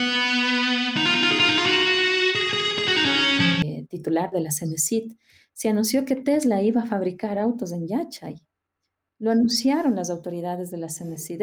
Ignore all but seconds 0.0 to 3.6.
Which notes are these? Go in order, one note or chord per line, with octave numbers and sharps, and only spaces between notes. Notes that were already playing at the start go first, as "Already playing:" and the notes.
Already playing: B3
D#4
F4
D#4
F4
G#4
F4
D#4
F4
F#4
G#4
G#4
G#4
F#4
D#4
C#4
F3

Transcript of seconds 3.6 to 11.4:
titular de la CENESIT, se anunció que Tesla iba a fabricar autos en Yachay. Lo anunciaron las autoridades de la CENESIT.